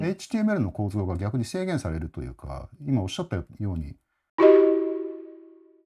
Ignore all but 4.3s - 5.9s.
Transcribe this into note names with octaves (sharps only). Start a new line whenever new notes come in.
E4 F#4 G4 D#5